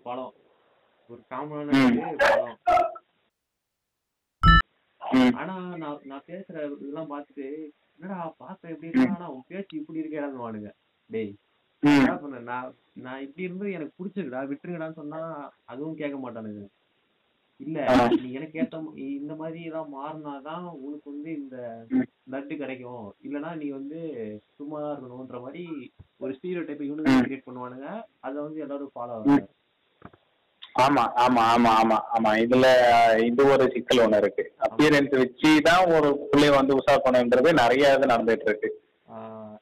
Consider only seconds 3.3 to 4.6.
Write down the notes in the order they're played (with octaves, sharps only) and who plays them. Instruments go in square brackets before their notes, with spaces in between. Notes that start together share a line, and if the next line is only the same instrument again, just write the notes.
[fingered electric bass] D1 G1 E3 [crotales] E6 A6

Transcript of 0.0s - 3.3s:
பழம். ஒரு காமனான பழம்.